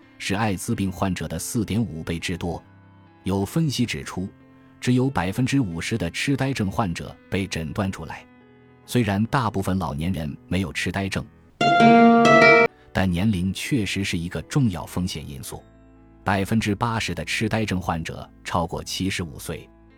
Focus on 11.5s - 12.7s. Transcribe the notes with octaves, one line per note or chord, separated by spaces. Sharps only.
F5
A#3
E5
A#4